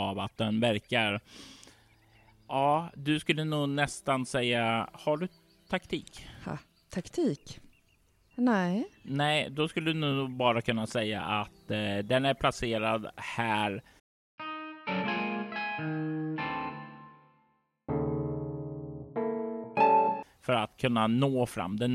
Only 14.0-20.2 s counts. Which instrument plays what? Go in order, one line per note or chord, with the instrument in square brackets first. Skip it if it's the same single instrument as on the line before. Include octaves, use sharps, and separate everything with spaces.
[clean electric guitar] D#4
F#3 C#4 D4 A4 A#4
G#3 A#3 F4 G#5
E5 G#5
D#3
D2 E3 C4 A5
[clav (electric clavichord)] D#2 C#3 A4
A#3 E4 A4
[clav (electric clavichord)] G3 A3 C#4 [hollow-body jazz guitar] G#5 A5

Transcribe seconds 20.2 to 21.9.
för att kunna nå fram. Den